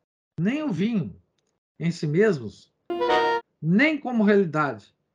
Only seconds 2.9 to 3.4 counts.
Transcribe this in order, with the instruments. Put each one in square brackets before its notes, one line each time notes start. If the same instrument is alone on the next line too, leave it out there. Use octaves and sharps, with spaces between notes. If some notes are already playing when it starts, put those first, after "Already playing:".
Already playing: [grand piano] F4
[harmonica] B4
D#4 F#4 A#4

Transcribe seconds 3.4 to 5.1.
nem como realidade,